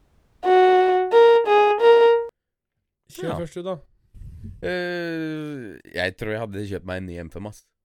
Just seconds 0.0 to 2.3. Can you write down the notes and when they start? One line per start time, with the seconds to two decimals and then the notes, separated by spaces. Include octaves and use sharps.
0.45 F#4
1.13 A#4
1.47 G#4
1.81 A#4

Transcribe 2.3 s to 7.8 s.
Kjør Ja. først, du, da. Uh, jeg tror jeg hadde kjøpt meg en ny M5, ass.